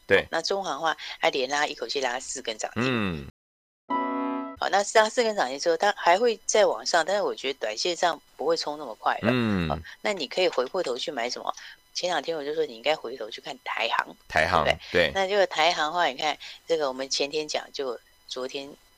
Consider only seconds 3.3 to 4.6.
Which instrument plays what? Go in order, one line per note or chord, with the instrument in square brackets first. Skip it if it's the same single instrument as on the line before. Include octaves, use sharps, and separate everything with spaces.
[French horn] B2 [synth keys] C#4 [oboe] E5 [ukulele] B5